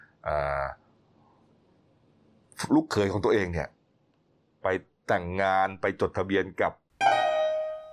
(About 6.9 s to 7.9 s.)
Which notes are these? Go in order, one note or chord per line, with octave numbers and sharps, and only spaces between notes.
G5
F#5
D#5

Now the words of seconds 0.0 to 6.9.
อ่าลูกเขยของตัวเองเนี่ยไปแต่งงานไปจดทะเบียนกับ